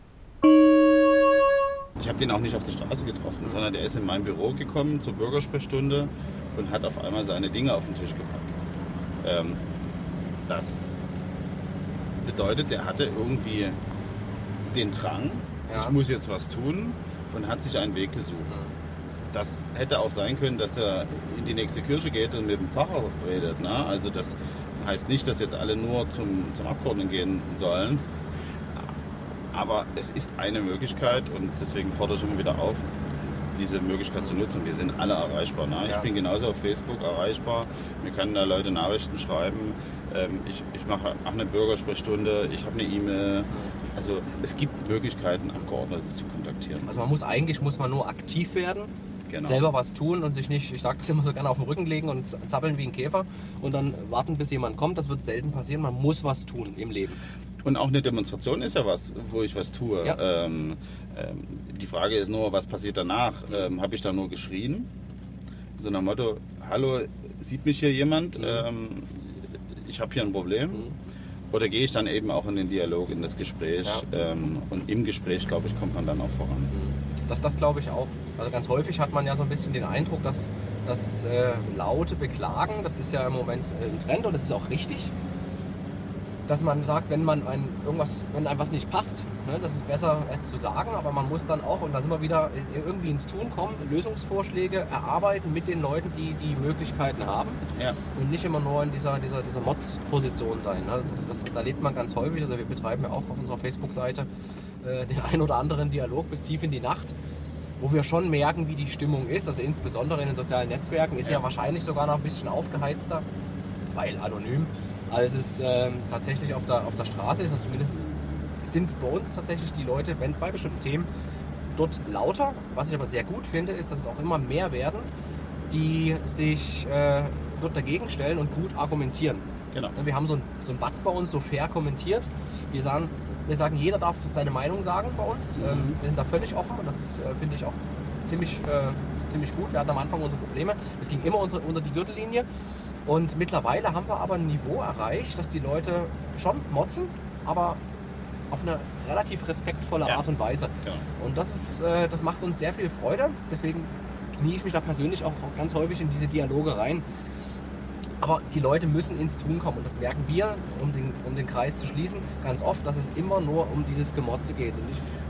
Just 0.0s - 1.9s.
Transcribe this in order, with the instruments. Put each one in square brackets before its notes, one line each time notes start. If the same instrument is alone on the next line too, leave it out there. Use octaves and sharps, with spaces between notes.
[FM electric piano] D#4 [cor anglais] C#5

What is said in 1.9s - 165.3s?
Ich habe den auch nicht auf der Straße getroffen, sondern der ist in mein Büro gekommen zur Bürgersprechstunde und hat auf einmal seine Dinge auf den Tisch gepackt. Ähm, das bedeutet, er hatte irgendwie den Drang, Ja. ich muss jetzt was tun und hat sich einen Weg gesucht. Das hätte auch sein können, dass er in die nächste Kirche geht und mit dem Pfarrer redet. Ne? Also das heißt nicht, dass jetzt alle nur zum, zum Abgeordneten gehen sollen. Aber es ist eine Möglichkeit und deswegen fordere ich immer wieder auf, diese Möglichkeit zu nutzen. Wir sind alle erreichbar. Ne? Ja. Ich bin genauso auf Facebook erreichbar. Mir können da Leute Nachrichten schreiben. Ähm, ich, ich mache auch eine Bürgersprechstunde. Ich habe eine E-Mail. Also es gibt Möglichkeiten, Abgeordnete zu kontaktieren. Also man muss eigentlich muss man nur aktiv werden, Genau. selber was tun und sich nicht, ich sage das immer so gerne, auf den Rücken legen und zappeln wie ein Käfer und dann warten, bis jemand kommt. Das wird selten passieren. Man muss was tun im Leben. Und auch eine Demonstration ist ja was, wo ich was tue. Ja. Ähm, ähm, die Frage ist nur, was passiert danach? Ähm, Habe ich da nur geschrien? So nach dem Motto, hallo, sieht mich hier jemand? Ähm, ich habe hier ein Problem. Oder gehe ich dann eben auch in den Dialog, in das Gespräch? Ja. Ähm, und im Gespräch, glaube ich, kommt man dann auch voran. Das, das glaube ich auch. Also ganz häufig hat man ja so ein bisschen den Eindruck, dass das äh, laute Beklagen, das ist ja im Moment äh, ein Trend und das ist auch richtig, dass man sagt, wenn man ein, irgendwas, wenn einem was nicht passt, ne, das ist besser, es zu sagen, aber man muss dann auch, und da sind wir wieder in- irgendwie ins Tun kommen, Lösungsvorschläge erarbeiten mit den Leuten, die die Möglichkeiten haben Ja. und nicht immer nur in dieser, dieser, dieser Mods-Position sein. Ne? Das, ist, das, das erlebt man ganz häufig. Also wir betreiben ja auch auf unserer Facebook-Seite äh, den ein oder anderen Dialog bis tief in die Nacht, wo wir schon merken, wie die Stimmung ist. Also insbesondere in den sozialen Netzwerken ist ja, Ja. wahrscheinlich sogar noch ein bisschen aufgeheizter, weil anonym. als es ähm, tatsächlich auf der, auf der Straße ist. Also zumindest sind bei uns tatsächlich die Leute, wenn bei bestimmten Themen, dort lauter. Was ich aber sehr gut finde, ist, dass es auch immer mehr werden, die sich äh, dort dagegen stellen und gut argumentieren. Genau. Wir haben so ein, so ein Bad bei uns, so fair kommentiert. Wir sagen, wir sagen, jeder darf seine Meinung sagen bei uns. Mhm. Ähm, wir sind da völlig offen und das ist, äh, finde ich, auch ziemlich, äh, ziemlich gut. Wir hatten am Anfang unsere Probleme. Es ging immer unsere, unter die Gürtellinie. Und mittlerweile haben wir aber ein Niveau erreicht, dass die Leute schon motzen, aber auf eine relativ respektvolle Ja. Art und Weise. Genau. Und das, ist, äh, das macht uns sehr viel Freude. Deswegen knie ich mich da persönlich auch ganz häufig in diese Dialoge rein. Aber die Leute müssen ins Tun kommen. Und das merken wir, um den, um den Kreis zu schließen, ganz oft, dass es immer nur um dieses Gemotze geht.